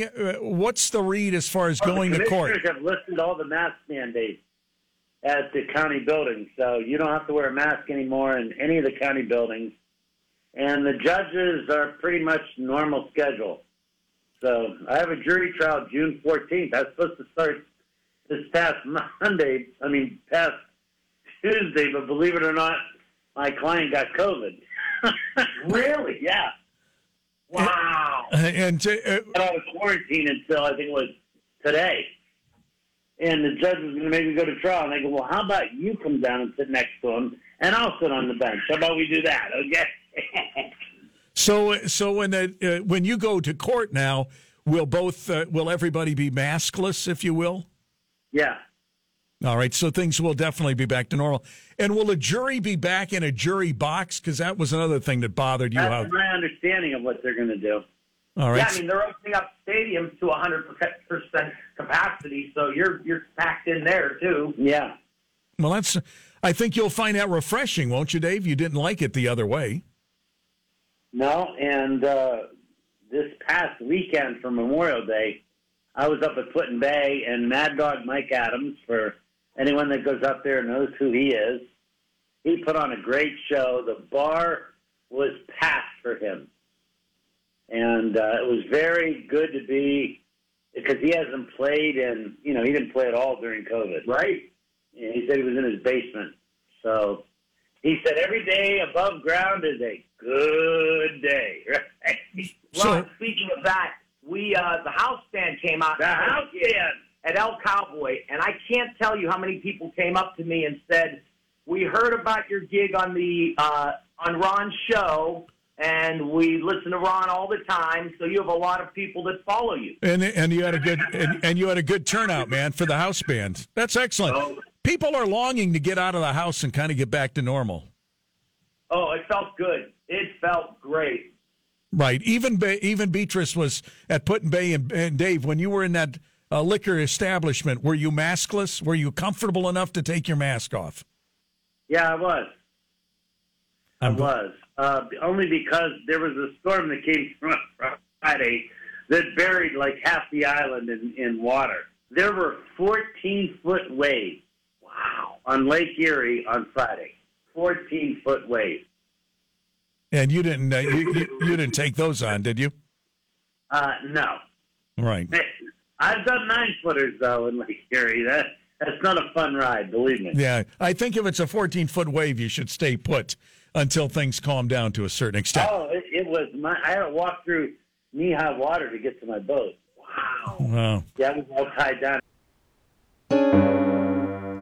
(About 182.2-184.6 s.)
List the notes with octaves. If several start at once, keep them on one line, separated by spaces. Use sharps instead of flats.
C#4 D4 G#4
G2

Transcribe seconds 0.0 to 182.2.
Uh, what's the read as far as going the to court? have listed all the mask mandates at the county buildings, so you don't have to wear a mask anymore in any of the county buildings. And the judges are pretty much normal schedule. So I have a jury trial June 14th. That's supposed to start this past Monday. I mean, past Tuesday, but believe it or not, my client got COVID. Really? yeah. Wow. Uh, and uh, got out of quarantine until I think it was today. And the judge was going to make me go to trial. And I go, well, how about you come down and sit next to him, and I'll sit on the bench. How about we do that? Okay. so so when the uh, when you go to court now, will both uh, will everybody be maskless, if you will? Yeah. All right, so things will definitely be back to normal. And will a jury be back in a jury box? Because that was another thing that bothered you. How, That's my understanding of what they're going to do. all right, Yeah, I mean they're opening up stadiums to 100 percent capacity, so you're you're packed in there too. Yeah. well, that's. I think you'll find that refreshing, won't you, Dave? You didn't like it the other way. No, and uh, this past weekend for Memorial Day, I was up at Put Bay, and Mad Dog Mike Adams, for anyone that goes up there and knows who he is, he put on a great show. The bar was packed for him. And uh, it was very good to be, because he hasn't played, and, you know, he didn't play at all during COVID. Right. And he said he was in his basement. So he said every day above ground is a good day. Right? So- speaking of that, we uh, the house band came out. The house band. at El Cowboy, and I can't tell you how many people came up to me and said, "We heard about your gig on the uh, on Ron's show, and we listen to Ron all the time. So you have a lot of people that follow you." And and you had a good and, and you had a good turnout, man, for the house band. That's excellent. Oh. People are longing to get out of the house and kind of get back to normal. Oh, it felt good. It felt great. Right. Even Be- even Betras was at Put-in-Bay and, and Dave when you were in that uh, liquor establishment. Were you maskless? Were you comfortable enough to take your mask off? Yeah, I was. I was. Uh, only because there was a storm that came Friday that buried like half the island in, in water. There were 14 foot waves. Wow. On Lake Erie on Friday. 14 foot waves. And you didn't uh, you, you, you didn't take those on, did you? Uh, no. Right. I've done nine footers though in Lake Erie. That that's not a fun ride, believe me. Yeah. I think if it's a 14 foot wave, you should stay put until things calm down to a certain extent. Oh, it, it was my. I had to walk through knee high water to get to my boat. Wow. Wow. Yeah, I was all tied down.